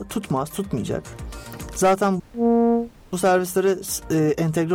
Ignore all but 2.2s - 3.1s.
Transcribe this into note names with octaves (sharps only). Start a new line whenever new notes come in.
A#3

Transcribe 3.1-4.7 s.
bu servislere e, entegre